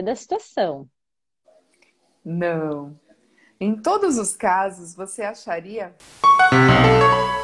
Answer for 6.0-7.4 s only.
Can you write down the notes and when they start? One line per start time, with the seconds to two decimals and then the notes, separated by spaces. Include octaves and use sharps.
6.24 C#6
6.39 F#5
6.52 C3
6.68 B1
6.84 A4
7.01 C#5
7.12 B5